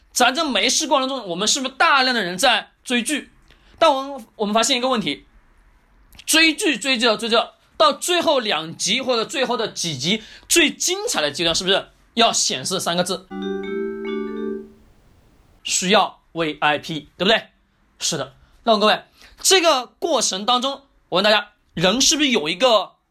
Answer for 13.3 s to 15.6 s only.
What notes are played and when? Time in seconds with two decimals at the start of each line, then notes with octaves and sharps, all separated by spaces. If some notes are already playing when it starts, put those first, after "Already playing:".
Already playing: G3 D4 F#4
13.42 G4
13.63 A3 E4 G4
14.05 A3 D4 F#4
14.27 A4
14.37 G4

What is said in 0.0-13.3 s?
宅着没事过程中，我们是不是大量的人在追剧？但我们我们发现一个问题，追剧追着追剧。到最后两集或者最后的几集最精彩的阶段，是不是要显示三个字？